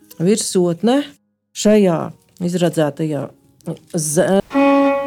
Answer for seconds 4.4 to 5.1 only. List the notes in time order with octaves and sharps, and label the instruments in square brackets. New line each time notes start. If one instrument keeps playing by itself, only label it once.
[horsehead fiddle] C#4